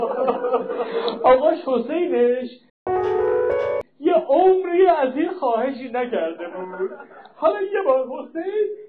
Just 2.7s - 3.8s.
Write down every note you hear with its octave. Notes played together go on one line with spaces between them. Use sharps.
F#4
G#4
A4
B4
C#5
D5